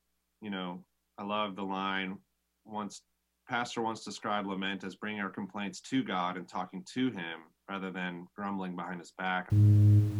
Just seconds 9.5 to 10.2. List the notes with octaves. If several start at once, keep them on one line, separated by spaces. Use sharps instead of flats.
G#2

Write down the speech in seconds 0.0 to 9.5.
you know, I love the line once pastor once described lament as bringing our complaints to God and talking to him rather than grumbling behind his back.